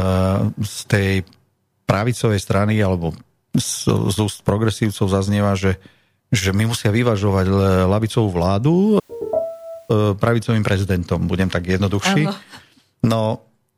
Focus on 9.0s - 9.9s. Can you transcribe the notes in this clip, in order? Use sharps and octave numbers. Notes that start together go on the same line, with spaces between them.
A#4
A4
E5